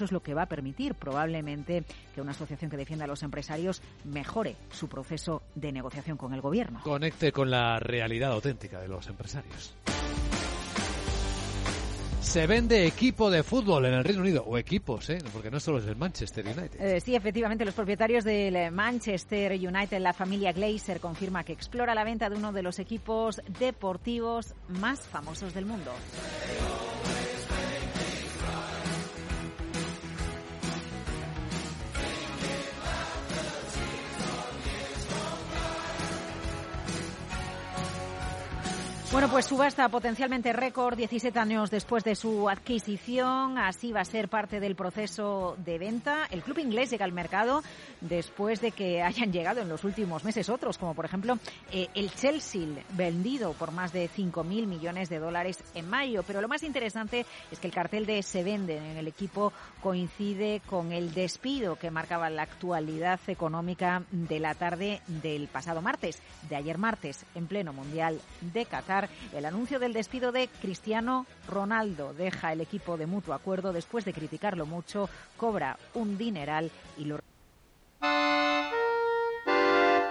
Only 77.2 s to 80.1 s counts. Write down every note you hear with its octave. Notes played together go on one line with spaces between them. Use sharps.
D4 F#5 A5 C6 D#6 E6
A#4
D4 F4 G4 B4 F5 A5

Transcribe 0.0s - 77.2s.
es lo que va a permitir probablemente que una asociación que defienda a los empresarios mejore su proceso de negociación con el gobierno. Conecte con la realidad auténtica de los empresarios. Se vende equipo de fútbol en el Reino Unido, o equipos, ¿eh? porque no solo es el Manchester United. Eh, sí, efectivamente, los propietarios del Manchester United, la familia Glazer, confirma que explora la venta de uno de los equipos deportivos más famosos del mundo. Bueno, pues subasta potencialmente récord 17 años después de su adquisición. Así va a ser parte del proceso de venta. El club inglés llega al mercado después de que hayan llegado en los últimos meses otros, como por ejemplo eh, el Chelsea, vendido por más de 5.000 millones de dólares en mayo. Pero lo más interesante es que el cartel de se venden en el equipo coincide con el despido que marcaba la actualidad económica de la tarde del pasado martes, de ayer martes, en pleno Mundial de Qatar el anuncio del despido de Cristiano Ronaldo. Deja el equipo de mutuo acuerdo después de criticarlo mucho, cobra un dineral y los